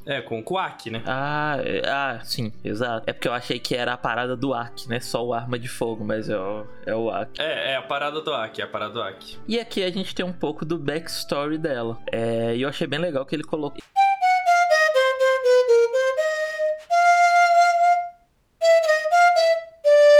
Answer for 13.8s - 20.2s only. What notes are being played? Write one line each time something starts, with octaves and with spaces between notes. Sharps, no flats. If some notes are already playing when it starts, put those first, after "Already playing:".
G5
F#5
F5
D#5
C5
C5
B4
A#4
C5
D#5
F5
E5
E5
D#5
F5
E5
D5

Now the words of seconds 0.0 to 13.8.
É, com o Quack, né? Ah, é- ah, sim, exato. É porque eu achei que era a parada do Aki, né? Só o arma de fogo, mas é o, é o Aki. É, é a parada do Aki, é a parada do Aki. E aqui a gente tem um pouco do backstory dela. É, e eu achei bem legal que ele colocou.